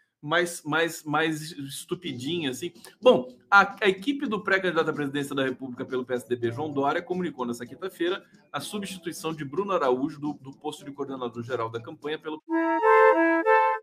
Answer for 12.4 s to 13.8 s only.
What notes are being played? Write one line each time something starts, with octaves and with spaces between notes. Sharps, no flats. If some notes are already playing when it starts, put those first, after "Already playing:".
E4 A#5
A4 C5
E4
A4 C5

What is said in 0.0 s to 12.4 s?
mais, mais, mais estupidinha, assim. Bom, a, a equipe do pré-candidato à presidência da República pelo PSDB, João Dória, comunicou nesta quinta-feira a substituição de Bruno Araújo do, do posto de coordenador-geral da campanha pelo